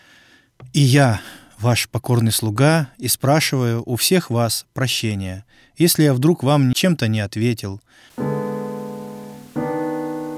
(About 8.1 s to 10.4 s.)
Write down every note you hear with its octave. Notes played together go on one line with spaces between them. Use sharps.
D3 G#3 B3
D#3 B3 D4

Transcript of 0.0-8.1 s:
и я ваш покорный слуга, и спрашиваю у всех вас прощения, если я вдруг вам чем-то не ответил,